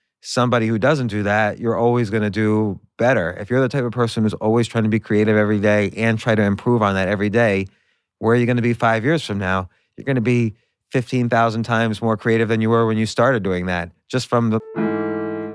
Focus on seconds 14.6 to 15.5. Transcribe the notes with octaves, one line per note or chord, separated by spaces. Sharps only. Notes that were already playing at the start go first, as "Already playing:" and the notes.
Already playing: A4
G#2 E3 A3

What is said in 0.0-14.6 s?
somebody who doesn't do that, you're always going to do better. If you're the type of person who's always trying to be creative every day and try to improve on that every day, where are you going to be five years from now? You're going to be 15,000 times more creative than you were when you started doing that, just from the